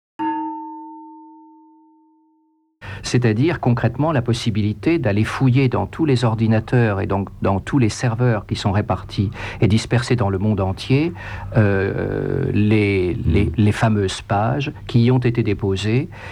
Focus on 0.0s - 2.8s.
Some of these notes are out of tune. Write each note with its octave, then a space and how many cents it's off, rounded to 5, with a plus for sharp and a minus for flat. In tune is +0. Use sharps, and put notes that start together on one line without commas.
D#4 +30 A5 +40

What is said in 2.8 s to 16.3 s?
c'est-à-dire concrètement la possibilité d'aller fouiller dans tous les ordinateurs et donc dans tous les serveurs qui sont répartis et dispersés dans le monde entier euh, les, les, les fameuses pages qui y ont été déposées